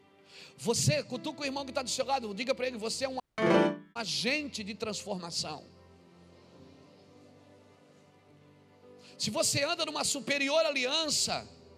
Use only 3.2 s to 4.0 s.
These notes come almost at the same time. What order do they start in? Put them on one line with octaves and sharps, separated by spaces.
A3 F3 E3 G3 D4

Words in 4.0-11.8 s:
agente de transformação. Se você anda numa superior aliança,